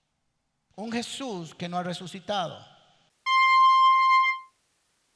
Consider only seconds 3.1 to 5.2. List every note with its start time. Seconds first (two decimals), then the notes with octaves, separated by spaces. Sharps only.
3.26 C6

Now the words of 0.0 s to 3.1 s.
un Jesús que no ha resucitado.